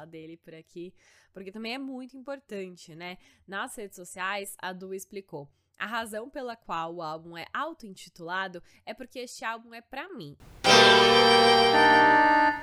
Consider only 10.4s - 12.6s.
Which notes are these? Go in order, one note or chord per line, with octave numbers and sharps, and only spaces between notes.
B2 G3 A3 A#3 G5
D4 D#4 D5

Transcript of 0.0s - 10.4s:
dele por aqui. Porque também é muito importante, né? Nas redes sociais, a Du explicou. A razão pela qual o álbum é auto-intitulado é porque este álbum é para mim,